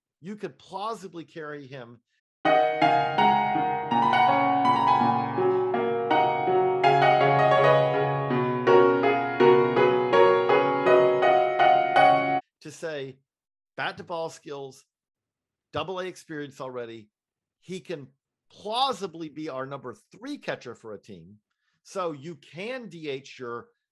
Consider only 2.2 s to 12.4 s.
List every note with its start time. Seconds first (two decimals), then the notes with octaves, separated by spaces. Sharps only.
2.45 D#3 D#5 F#5
2.81 D#3 F5 G#5
3.18 G#3 F#5 A#5
3.55 D#3
3.91 A#2 A#5
4.02 B5
4.13 F#5 A#5
4.28 C#4
4.65 A#2 B5
4.76 A#5
4.87 G#5 B5
5.01 A#2
5.38 F#3
5.74 A#3
6.10 D#4 F#5 A#5
6.47 F#3
6.84 C#3 F5 G#5
7.02 D#5 F#5
7.20 C#3 C#5 F5
7.39 D#5
7.51 C#5
7.57 C#3
7.64 B4 D#5
7.94 C#3
8.30 B2
8.67 C#4 F#4 A#4
9.03 F4 G#4
9.40 B2 F#4 A#4
9.76 F#3 G#4 B4
10.13 F#3 A#4 C#5
10.49 C#4 G#4 B4
10.86 F#3 B4 D#5
11.22 F4 D#5 F#5
11.59 F4 D#5 F#5
11.96 C#4 D#5 F#5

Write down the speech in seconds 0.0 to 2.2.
you could plausibly carry him